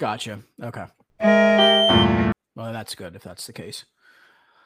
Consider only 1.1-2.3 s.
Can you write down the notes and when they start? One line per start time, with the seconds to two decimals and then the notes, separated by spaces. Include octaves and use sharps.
1.21 G#3 A#4 E5
1.58 G4 G7
1.89 E2 G2 A#2 A3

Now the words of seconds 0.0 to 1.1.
Gotcha. Okay.